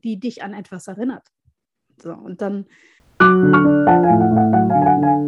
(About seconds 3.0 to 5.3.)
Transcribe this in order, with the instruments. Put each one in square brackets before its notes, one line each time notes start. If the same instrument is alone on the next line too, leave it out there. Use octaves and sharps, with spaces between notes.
[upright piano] F#3 D6 F#6
D3
C#6 F6
D4
F3 F#5 A5
F5 G#5
A2
F#5
A2
F#5
F#3 F#5
F5 G#5
D3
G#5
F#5
D3
F5 G#5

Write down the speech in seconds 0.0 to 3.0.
die dich an etwas erinnert. So, und dann